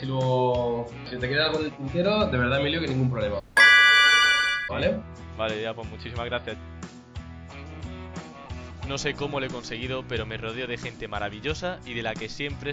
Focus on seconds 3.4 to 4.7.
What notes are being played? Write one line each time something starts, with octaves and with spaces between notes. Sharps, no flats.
D6 F#6 G#6 B6